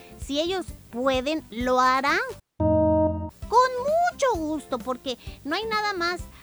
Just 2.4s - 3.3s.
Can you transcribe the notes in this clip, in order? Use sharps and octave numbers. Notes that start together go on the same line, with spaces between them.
F2 A2 D#4